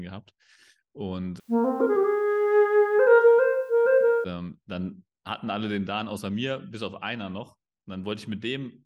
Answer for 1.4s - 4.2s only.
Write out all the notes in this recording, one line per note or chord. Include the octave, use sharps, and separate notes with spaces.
A#3
C4
A#4
G#4
G4
G#4
C5
A#4
A#4
C5
A#4
C5
A#4